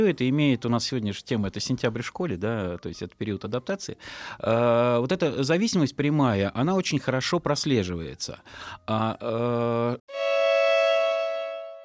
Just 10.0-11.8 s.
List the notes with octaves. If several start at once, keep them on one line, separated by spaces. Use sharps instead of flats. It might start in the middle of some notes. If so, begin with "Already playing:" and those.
C#5 E5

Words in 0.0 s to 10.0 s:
это имеет, у нас сегодня же тема, это сентябрь в школе, да, то есть это период адаптации. Э, вот эта зависимость прямая, она очень хорошо прослеживается. А, э,